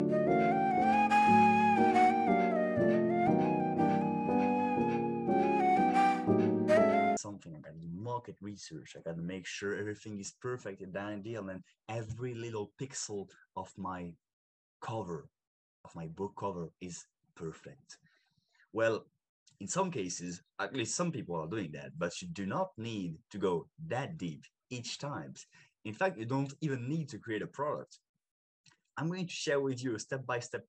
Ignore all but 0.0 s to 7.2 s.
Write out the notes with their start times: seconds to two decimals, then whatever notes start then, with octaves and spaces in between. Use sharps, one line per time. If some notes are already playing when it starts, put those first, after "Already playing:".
Already playing: D3 F#3 A3 D4 F4
0.10 D#5
0.27 E3 A3 C#4 F#4 A#4 F5
0.52 G5
0.71 F#5
0.77 A3 C4 D#4
0.83 G5
0.93 G#5
1.10 G#5
1.27 A2 F#3 A3
1.77 A#3 D#4 F#4 A#4 G5
1.94 F#5
2.10 G5
2.27 F#3 A#3 D4 G4 F5
2.52 E5
2.56 D#5
2.76 C3 F3 A3 D5
2.94 D#5
3.10 F5
3.27 D#3 F#3 B3 G5
3.44 G#5
3.60 G5
3.76 E3 G3 A#3 D4 G5
4.01 G#5
4.26 G3 B3 D4
4.76 C#3 F3 A#3
5.27 F3 G#3 C#4 F#4 G5
5.43 G#5
5.60 F#5
5.76 F#3 B3 D#4 G5
5.93 G5
6.27 A2 F#3 A#3 D#4 G4
6.69 D#5
6.77 G#3 C#4 F#4 A4 E5
6.93 F5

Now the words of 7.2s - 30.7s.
something. I gotta do market research. I gotta make sure everything is perfect and ideal. And every little pixel of my cover, of my book cover, is perfect. Well, in some cases, at least some people are doing that, but you do not need to go that deep each time. In fact, you don't even need to create a product I'm going to share with you a step-by-step